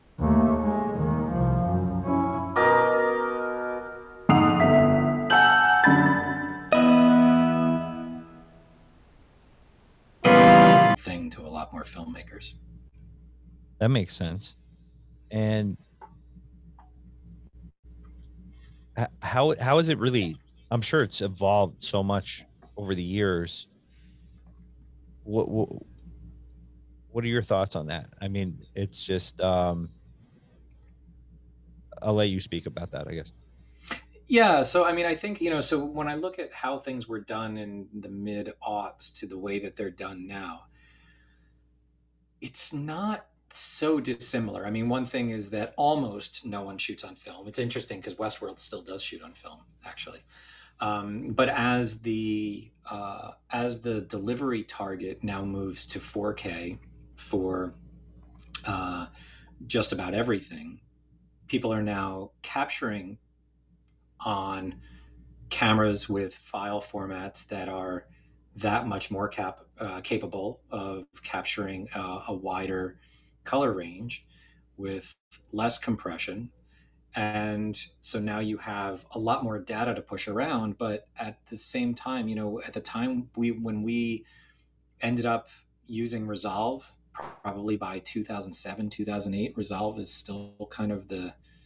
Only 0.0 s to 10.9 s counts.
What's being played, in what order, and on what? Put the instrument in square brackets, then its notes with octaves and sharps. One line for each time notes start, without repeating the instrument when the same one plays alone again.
[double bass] D#2 A3
G#3
D#2 D#3
C2 F3
F#2
C#4 E4
[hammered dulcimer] B2 A#4 D#5 D6
[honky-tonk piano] F2 G#2 F#5 D#6 C7 F7
G1 E5 B6
F#5 G#5 A5 E6 G6 F#7
F#2 D3 B5 A6
[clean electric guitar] E2 E4 D#5 [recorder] B3
[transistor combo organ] A#2 C#3 F3 [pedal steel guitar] E3 G3 D#5 [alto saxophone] B3 [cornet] F4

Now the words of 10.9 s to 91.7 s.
thing to a lot more filmmakers. That makes sense. And how how is it really? I'm sure it's evolved so much over the years. What what, what are your thoughts on that? I mean, it's just um, I'll let you speak about that, I guess. Yeah, so I mean, I think you know, so when I look at how things were done in the mid aughts to the way that they're done now, it's not so dissimilar. I mean, one thing is that almost no one shoots on film. It's interesting because Westworld still does shoot on film, actually. Um, but as the uh, as the delivery target now moves to 4K for uh, just about everything, people are now capturing on cameras with file formats that are that much more cap, uh, capable of capturing a wider color range with less compression. And so now you have a lot more data to push around. But at the same time, you know, at the time we when we ended up using Resolve, probably by 2007, 2008, Resolve is still kind of the